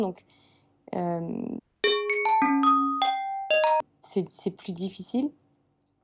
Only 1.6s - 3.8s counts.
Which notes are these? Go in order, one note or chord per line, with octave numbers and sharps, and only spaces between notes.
G#4
C#7
A5
C#4
D#6
G5
D#5
A#5